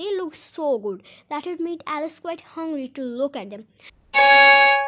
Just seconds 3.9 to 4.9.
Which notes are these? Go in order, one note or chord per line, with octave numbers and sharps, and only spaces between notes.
C#5 G#5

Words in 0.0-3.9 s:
They looked so good that it made Alice quite hungry to look at them.